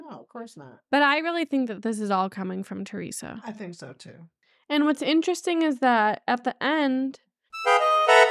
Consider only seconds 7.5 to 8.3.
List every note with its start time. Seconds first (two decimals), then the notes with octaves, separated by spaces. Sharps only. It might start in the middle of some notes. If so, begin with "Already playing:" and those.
7.53 E6
7.66 G#4 B4 F5 G5
7.80 D#5
8.08 A4 B4 E5 F#5 A#5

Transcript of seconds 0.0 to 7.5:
No, of course not. But I really think that this is all coming from Teresa. I think so too. And what's interesting is that at the end,